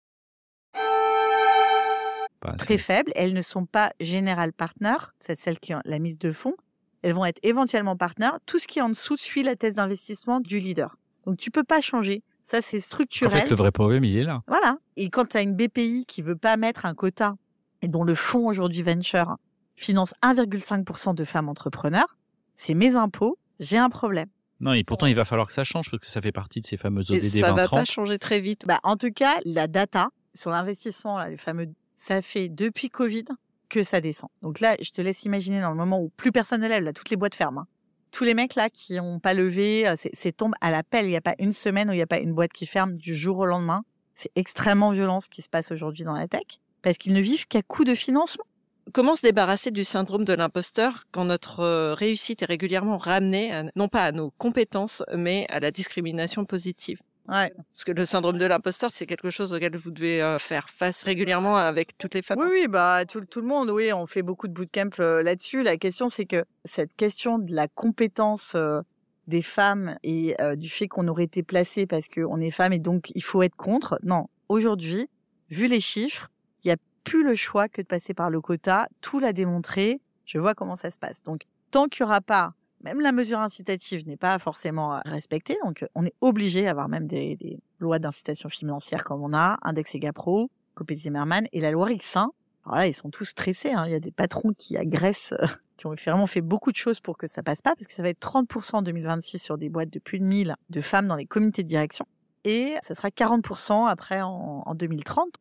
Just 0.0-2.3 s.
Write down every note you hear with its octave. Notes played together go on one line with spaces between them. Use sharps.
A4 G5